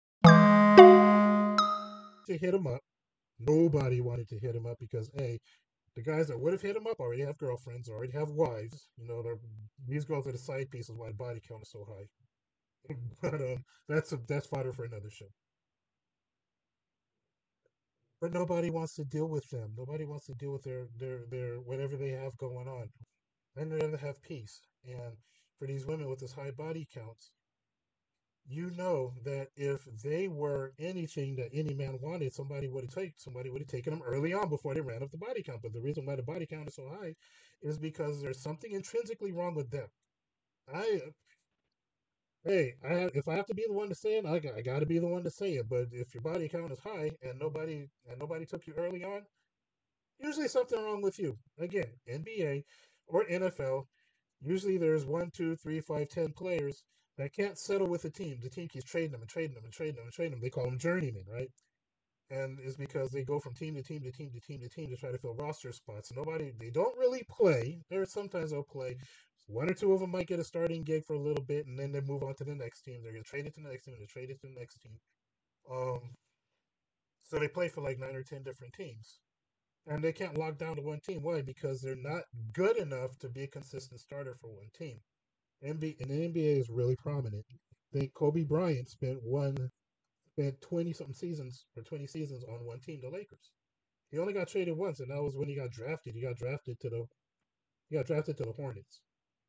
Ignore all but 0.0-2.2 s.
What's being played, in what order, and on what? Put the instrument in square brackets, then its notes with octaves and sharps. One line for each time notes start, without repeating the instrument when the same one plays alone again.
[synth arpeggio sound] E3 D6 G6 [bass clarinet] G#3
[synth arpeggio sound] F#4 F5
D#6